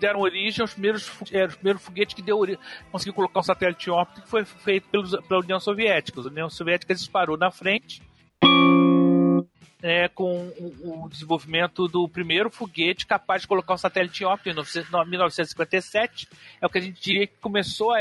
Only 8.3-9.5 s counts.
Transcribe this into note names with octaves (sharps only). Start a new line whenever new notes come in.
F3 C#4 C#6 D6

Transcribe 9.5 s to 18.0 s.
é, com o, o, desenvolvimento do primeiro foguete capaz de colocar um satélite óptico em 1957. É o que a gente diria que começou a